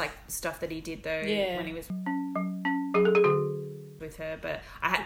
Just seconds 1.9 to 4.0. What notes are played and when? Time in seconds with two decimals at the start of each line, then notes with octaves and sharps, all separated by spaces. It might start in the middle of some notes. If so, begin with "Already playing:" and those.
Already playing: F#3
2.06 C#4
2.35 F#3
2.65 C#4
2.94 F#3 G#4
3.05 A4
3.15 G#4
3.24 D3 F#4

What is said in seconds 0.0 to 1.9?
like stuff that he did though Yeah. when he was